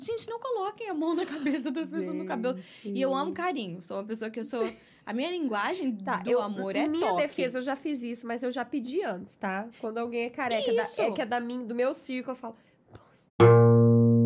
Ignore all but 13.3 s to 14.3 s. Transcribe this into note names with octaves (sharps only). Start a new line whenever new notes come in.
A#2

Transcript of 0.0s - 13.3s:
Gente, não coloquem a mão na cabeça das pessoas no cabelo. E eu amo carinho. Sou uma pessoa que eu sou. A minha linguagem Tá, do eu, amor é minha toque. defesa, eu já fiz isso, mas eu já pedi antes, tá? Quando alguém é careca, da- é que é da mim, do meu circo, eu falo, "Nossa, é